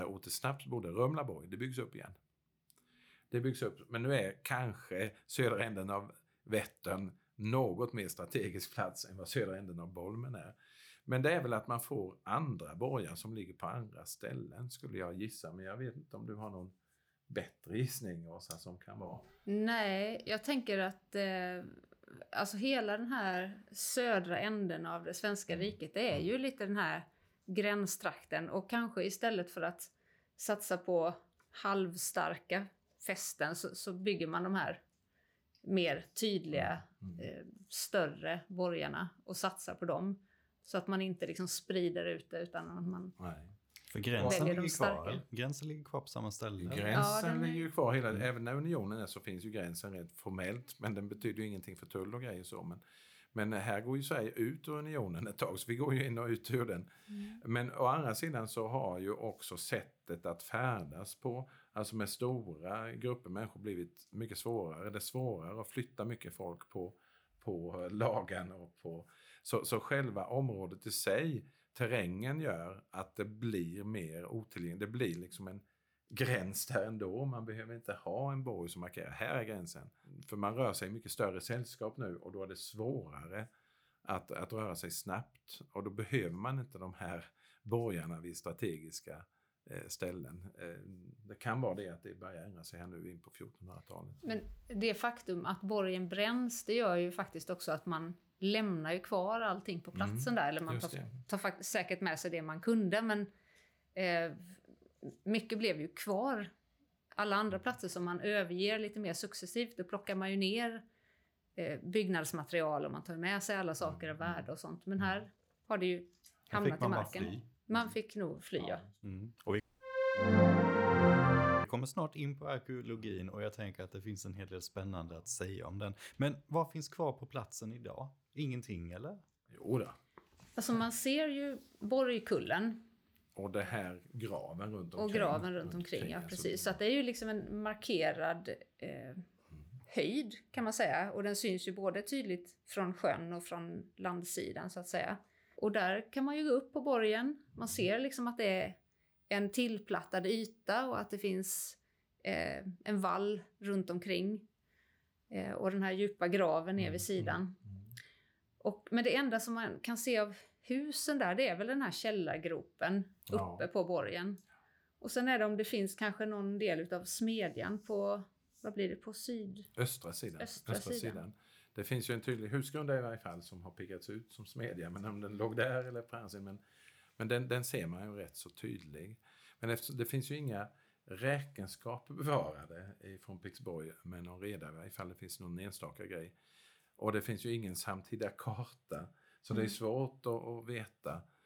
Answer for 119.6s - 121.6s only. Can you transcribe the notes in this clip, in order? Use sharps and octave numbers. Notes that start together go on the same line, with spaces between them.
C5
G2 F3 A3 C4
A#4
F2 C3 F3 C4 C5
D5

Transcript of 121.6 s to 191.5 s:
kommer snart in på arkeologin och jag tänker att det finns en hel del spännande att säga om den. Men vad finns kvar på platsen idag? Ingenting eller? Jo då. Alltså man ser ju Borgkullen. Och det här graven runt omkring. Och graven runt omkring, omkring ja precis. Så att det är ju liksom en markerad eh, höjd kan man säga. Och den syns ju både tydligt från sjön och från landsidan så att säga. Och där kan man ju gå upp på borgen. Man ser liksom att det är en tillplattad yta och att det finns eh, en vall runt omkring. Eh, och den här djupa graven ner vid mm, sidan. Mm, mm. Och, men det enda som man kan se av husen där, det är väl den här källargropen ja. uppe på borgen. Och sen är det om det finns kanske någon del av smedjan på, vad blir det, på syd? Östra sidan. Östra, Östra sidan. sidan. Det finns ju en tydlig husgrund i varje fall som har pickats ut som smedja, men om den låg där eller på andra men, men den, den ser man ju rätt så tydlig. Men eftersom, det finns ju inga räkenskaper bevarade från Pixborg med någon reda, ifall det finns någon enstaka grej. Och det finns ju ingen samtida karta, så det är mm. svårt att, att, veta.